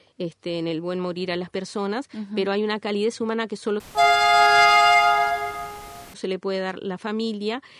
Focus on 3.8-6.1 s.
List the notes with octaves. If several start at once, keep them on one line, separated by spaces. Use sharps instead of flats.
G#4 F5